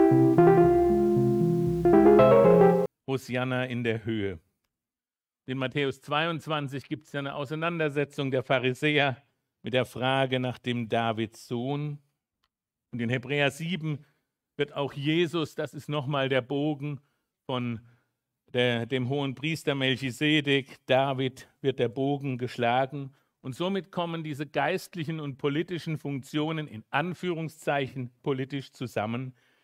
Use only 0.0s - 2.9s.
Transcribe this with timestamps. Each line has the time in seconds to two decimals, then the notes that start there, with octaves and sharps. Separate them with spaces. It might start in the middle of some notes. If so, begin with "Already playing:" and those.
Already playing: E4 G4
0.11 C3
0.37 E3 F4
0.47 G4
0.58 F4
0.64 C2
0.90 G#3
1.16 C3
1.41 E3
1.66 C2
1.85 F4
1.93 G#3 E4 G4
2.06 F4 G#4
2.19 C3 C5 E5
2.31 A#4 C#5
2.44 F3 G#4 C5
2.61 G4